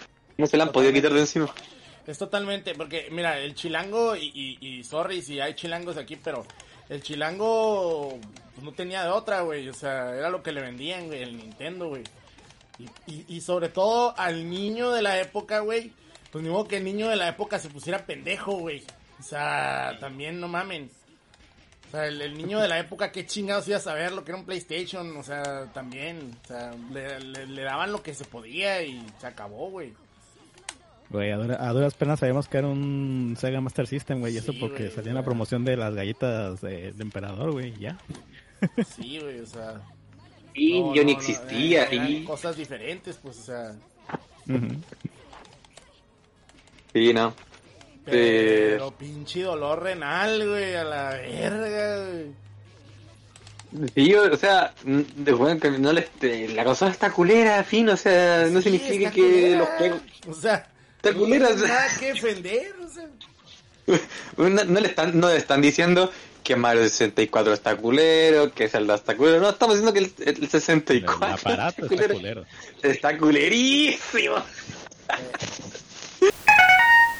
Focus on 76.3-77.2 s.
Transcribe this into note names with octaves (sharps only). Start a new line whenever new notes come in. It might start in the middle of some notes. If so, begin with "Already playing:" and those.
G#5
F#5
F#5
A#5